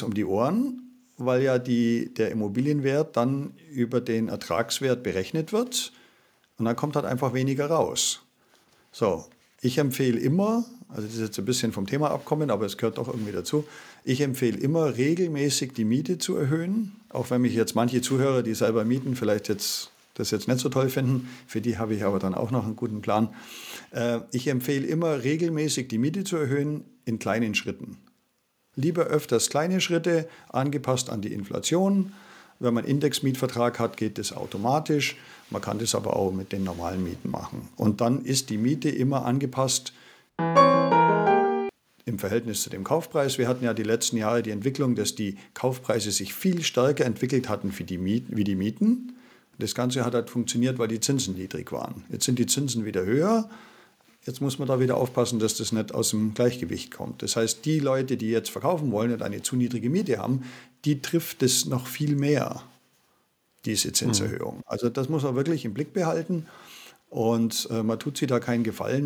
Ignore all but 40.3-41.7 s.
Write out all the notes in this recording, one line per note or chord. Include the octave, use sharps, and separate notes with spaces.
E3
C4 C#5 C#6
E3
E3 A#4 A#5
G#3
A#3 G4 G5
A#3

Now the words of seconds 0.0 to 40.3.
um die Ohren, weil ja die, der Immobilienwert dann über den Ertragswert berechnet wird und dann kommt halt einfach weniger raus. So, ich empfehle immer, also das ist jetzt ein bisschen vom Thema abkommen, aber es gehört doch irgendwie dazu, ich empfehle immer regelmäßig die Miete zu erhöhen, auch wenn mich jetzt manche Zuhörer, die selber mieten, vielleicht jetzt das jetzt nicht so toll finden, für die habe ich aber dann auch noch einen guten Plan. Äh, ich empfehle immer regelmäßig die Miete zu erhöhen in kleinen Schritten. Lieber öfters kleine Schritte, angepasst an die Inflation, wenn man einen Indexmietvertrag hat, geht das automatisch. Man kann das aber auch mit den normalen Mieten machen. Und dann ist die Miete immer angepasst